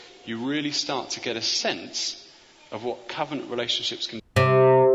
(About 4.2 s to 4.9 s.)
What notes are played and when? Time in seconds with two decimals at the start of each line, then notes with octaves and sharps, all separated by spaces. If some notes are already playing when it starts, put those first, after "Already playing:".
4.36 C3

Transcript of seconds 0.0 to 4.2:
you really start to get a sense of what covenant relationships can